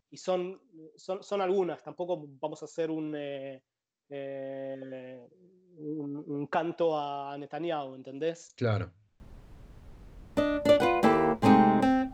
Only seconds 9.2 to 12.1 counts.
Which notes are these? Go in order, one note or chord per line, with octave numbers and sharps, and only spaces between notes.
D4 D#5
D4 D5
F4 B4 F#5
D#2 A#3 E4 G4 A4
C3 G#3 A3 C4 D#4 G4
C4